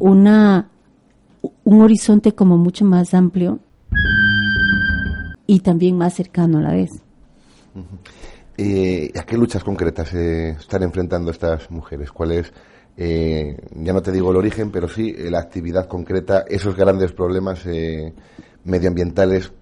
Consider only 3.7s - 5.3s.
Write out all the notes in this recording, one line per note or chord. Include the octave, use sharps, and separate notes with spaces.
A#2
A2 G#6
G#2 G6
G2
F#2
F2
E2